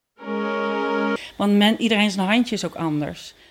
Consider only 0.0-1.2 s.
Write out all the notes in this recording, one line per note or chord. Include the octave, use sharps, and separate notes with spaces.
G#3 C#4 A#4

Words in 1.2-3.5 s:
Want men, iedereen zijn handje is ook anders.